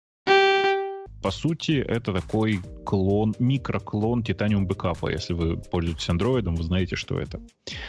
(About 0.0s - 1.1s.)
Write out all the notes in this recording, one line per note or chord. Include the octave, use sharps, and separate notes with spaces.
G4